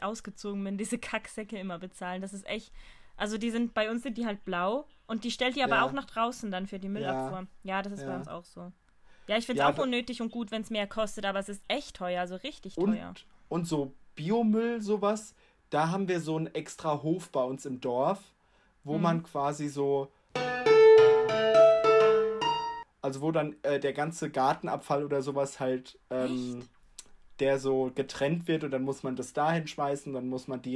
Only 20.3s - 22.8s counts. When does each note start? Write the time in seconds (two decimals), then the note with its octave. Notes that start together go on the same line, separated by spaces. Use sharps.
20.35 B3
20.66 A4
20.98 B2
21.29 A3
21.54 E5
21.84 A4
22.00 G#3
22.41 A#5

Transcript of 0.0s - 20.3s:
ausgezogen bin, diese Kacksäcke immer bezahlen. Das ist echt. Also, die sind, bei uns sind die halt blau und die stellt die aber ja. auch nach draußen dann für die Müllabfuhr. Ja, ja das ist ja. bei uns auch so. Ja, ich finde es auch unnötig und gut, wenn es mehr kostet, aber es ist echt teuer, also richtig und, teuer. Und so Biomüll, sowas, da haben wir so einen extra Hof bei uns im Dorf, wo hm. man quasi so